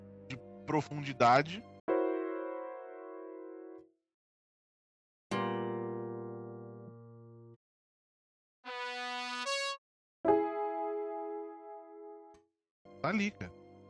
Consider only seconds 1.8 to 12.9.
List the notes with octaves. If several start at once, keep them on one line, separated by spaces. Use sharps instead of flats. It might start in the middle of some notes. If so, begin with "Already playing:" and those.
E4 F#4 A#4 C5 C#5 E5
A#2 G3 B3 F4
B3
C#5
E4 G#4